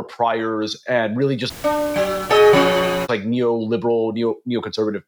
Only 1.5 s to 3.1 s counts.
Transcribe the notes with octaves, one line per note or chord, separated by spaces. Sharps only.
D4
F#3
B2 G#4 D#5
B2 F3 C#4